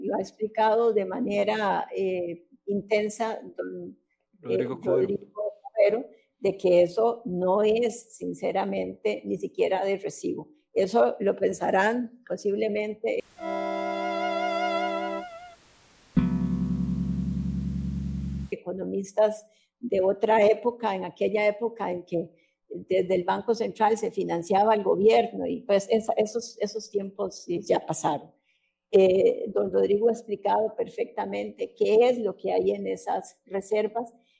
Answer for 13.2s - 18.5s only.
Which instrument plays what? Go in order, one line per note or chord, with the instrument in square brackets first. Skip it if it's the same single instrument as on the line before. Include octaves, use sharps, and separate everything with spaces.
[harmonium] G3 E4 E5 [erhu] F5
[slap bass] C#2 F3 F#3 B3